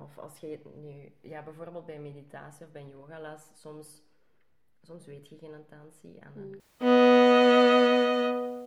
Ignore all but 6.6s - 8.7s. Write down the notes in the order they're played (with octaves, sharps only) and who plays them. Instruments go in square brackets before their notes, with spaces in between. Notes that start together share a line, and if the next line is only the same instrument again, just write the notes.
[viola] B3 D#5